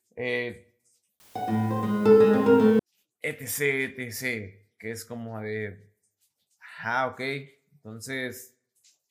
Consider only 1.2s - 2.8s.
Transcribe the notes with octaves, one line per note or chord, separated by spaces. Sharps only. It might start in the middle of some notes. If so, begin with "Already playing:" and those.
F#5
A2
C5
G#3
A4
G#3
C4
A#4
A3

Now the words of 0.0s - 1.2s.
eh,